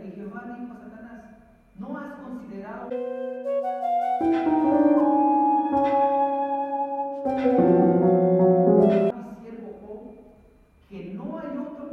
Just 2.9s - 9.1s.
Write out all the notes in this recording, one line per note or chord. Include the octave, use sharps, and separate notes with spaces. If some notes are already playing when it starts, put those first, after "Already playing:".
Already playing: B3 C5
C#5
F#5
F5
F#5
E4 G5
D#4
G5
C#4
D4
C6
G#5
C#4
C4 G5
B3
F#5
F3
F#3
G5
F3 F#5
F#3 F5
F#3
G#3
G3 E5